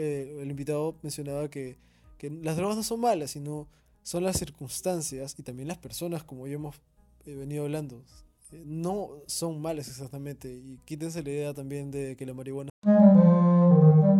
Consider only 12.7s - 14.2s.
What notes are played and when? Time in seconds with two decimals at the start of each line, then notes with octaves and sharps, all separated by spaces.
12.86 G#3
13.00 G3
13.15 F3
13.70 D#3
13.81 D#3
13.92 D#3
14.02 G3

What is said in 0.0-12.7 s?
eh, el invitado mencionaba que, que, las drogas no son malas, sino son las circunstancias y también las personas, como ya hemos eh, venido hablando. No son malas exactamente. Y quítense la idea también de que la marihuana